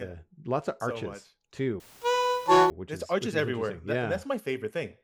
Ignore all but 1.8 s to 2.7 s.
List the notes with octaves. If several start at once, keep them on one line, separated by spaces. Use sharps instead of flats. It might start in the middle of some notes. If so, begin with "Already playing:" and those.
B4
E3 F#4 C#5 A5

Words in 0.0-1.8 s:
uh, lots of arches so too.